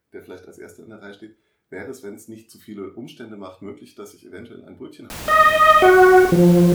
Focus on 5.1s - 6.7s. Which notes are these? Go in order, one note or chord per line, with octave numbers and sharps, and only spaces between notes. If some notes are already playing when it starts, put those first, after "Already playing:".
D#5
F#4
F3